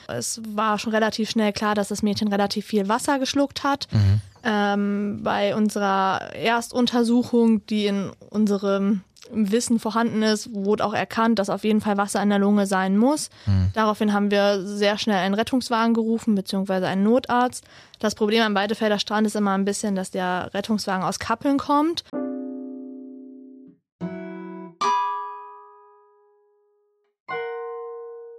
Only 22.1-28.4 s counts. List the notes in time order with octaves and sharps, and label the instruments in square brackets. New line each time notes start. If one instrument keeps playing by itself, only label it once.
[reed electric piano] C4 D4 F4 G#4
[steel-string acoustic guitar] F#3 E4
[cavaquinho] G#4 B5 D6
[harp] A#4 F#5 C6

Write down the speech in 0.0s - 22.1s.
Es war schon relativ schnell klar, dass das Mädchen relativ viel Wasser geschluckt hat. Mhm. Ähm, bei unserer Erstuntersuchung, die in unserem Wissen vorhanden ist, wurde auch erkannt, dass auf jeden Fall Wasser in der Lunge sein muss. Mhm. Daraufhin haben wir sehr schnell einen Rettungswagen gerufen, beziehungsweise einen Notarzt. Das Problem am Beidefelder Strand ist immer ein bisschen, dass der Rettungswagen aus Kappeln kommt.